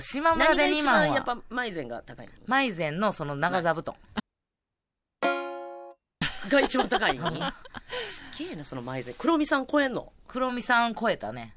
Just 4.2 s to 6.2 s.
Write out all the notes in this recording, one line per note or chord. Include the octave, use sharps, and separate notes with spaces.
C#4 F4